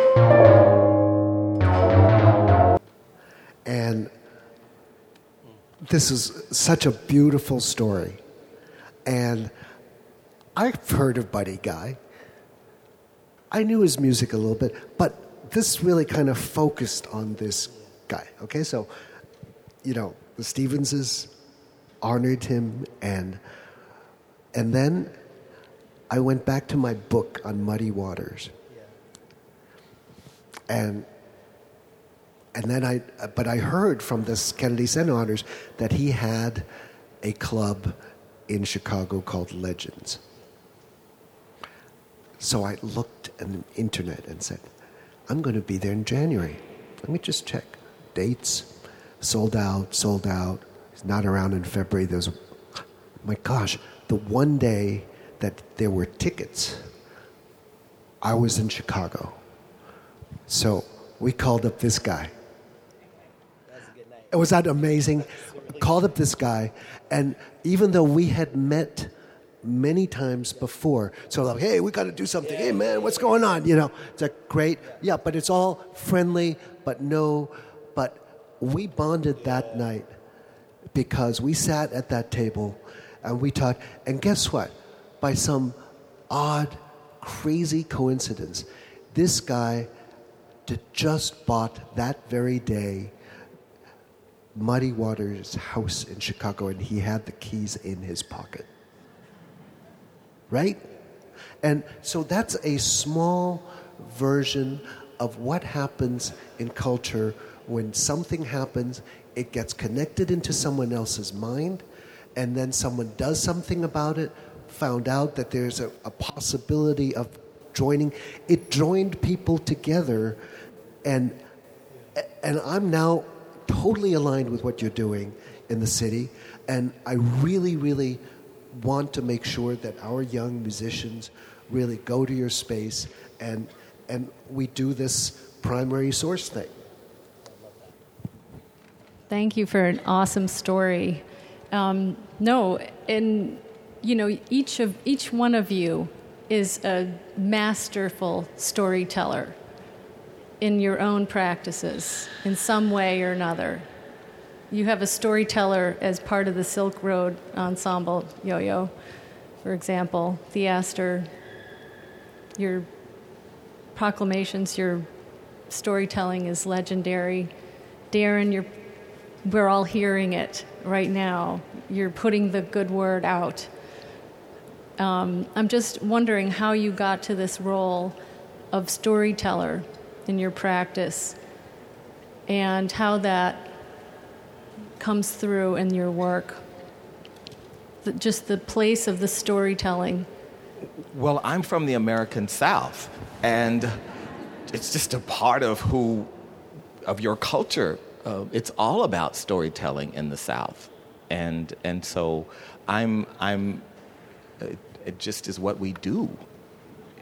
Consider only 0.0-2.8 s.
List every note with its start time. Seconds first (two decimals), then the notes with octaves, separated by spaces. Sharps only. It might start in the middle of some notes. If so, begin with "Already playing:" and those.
Already playing: C5
0.16 A#2
0.30 D5
0.40 G#2 C#5
0.50 D5
1.61 F#2
1.82 E5
1.90 G2
2.04 A2 E5
2.18 G#2
2.26 E5
2.48 F#2 F5
2.59 E5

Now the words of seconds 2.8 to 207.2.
And this is such a beautiful story. And I've heard of Buddy Guy. I knew his music a little bit, but this really kind of focused on this guy. Okay, so, you know, the Stevenses honored him, and and then I went back to my book on Muddy Waters, and and then I but I heard from this Kennedy Center honors that he had a club in Chicago called Legends. So I looked on the internet and said, I'm going to be there in January. Let me just check dates. Sold out, sold out. He's not around in February. There's, my gosh, the one day that there were tickets, I was in Chicago. So we called up this guy. Was that amazing? Called up this guy, and even though we had met many times before, so like, hey, we got to do something. Hey, man, what's going on? You know, it's like great, yeah, but it's all friendly, but no, but we bonded that night because we sat at that table and we talked. And guess what? By some odd, crazy coincidence, this guy just bought that very day Muddy Waters' house in Chicago and he had the keys in his pocket. Right? And so that's a small version of what happens in culture when something happens, it gets connected into someone else's mind, and then someone does something about it, found out that there's a, a possibility of joining. It joined people together, and and I'm now totally aligned with what you're doing in the city, and I really, really want to make sure that our young musicians really go to your space and and we do this primary source thing. Thank you for an awesome story. Um, no, and you know, each of each one of you is a masterful storyteller in your own practices in some way or another. You have a storyteller as part of the Silk Road Ensemble, Yo Yo, for example, the Theaster, your proclamations, your storytelling is legendary. Darren, you're we're all hearing it right now. You're putting the good word out. Um, I'm just wondering how you got to this role of storyteller in your practice and how that comes through in your work. Just the place of the storytelling. Well, I'm from the American South, and it's just a part of who, of your culture uh, it's all about storytelling in the South, and and so I'm I'm it, it just is what we do.